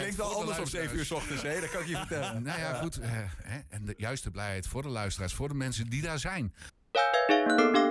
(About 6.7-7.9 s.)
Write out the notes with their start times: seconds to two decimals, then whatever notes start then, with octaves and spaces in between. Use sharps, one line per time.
6.95 A#4 C#5 F5 G#5 E6 G6
7.13 B4 E5 F5 E6 G#6
7.29 D#4 G#4 C#5 E5 F5
7.46 A#3 F#6
7.58 B3 A4 A#4 D6 C7
7.74 D4 G4 F5 D6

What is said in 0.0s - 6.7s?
Klinkt wel anders om 7 uur s ochtends, hè? Dat kan ik je vertellen. Nou ja, goed. eh, hè, en de juiste blijheid voor de luisteraars, voor de mensen die daar zijn.